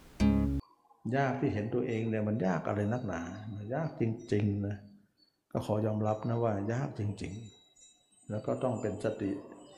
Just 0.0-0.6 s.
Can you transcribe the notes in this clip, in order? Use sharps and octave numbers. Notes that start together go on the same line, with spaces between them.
C#2 G#2 C#3 G#3 C#4